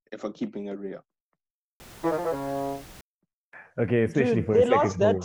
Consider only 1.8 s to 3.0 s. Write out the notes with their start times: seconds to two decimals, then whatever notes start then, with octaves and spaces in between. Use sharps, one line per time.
2.04 E3
2.11 D#3
2.18 F3
2.25 E3
2.32 C#3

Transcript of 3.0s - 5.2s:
Okay, especially Dude, for they a second lost that goal.